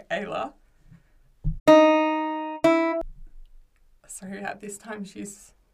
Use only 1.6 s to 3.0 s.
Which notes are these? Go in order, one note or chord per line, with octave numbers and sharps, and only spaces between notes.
D#4
E4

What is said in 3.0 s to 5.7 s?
So, at this time, she's